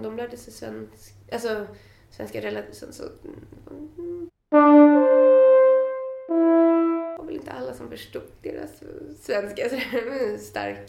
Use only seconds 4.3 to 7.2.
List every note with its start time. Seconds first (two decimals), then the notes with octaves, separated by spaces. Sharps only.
4.53 D4
4.95 C5
6.30 E4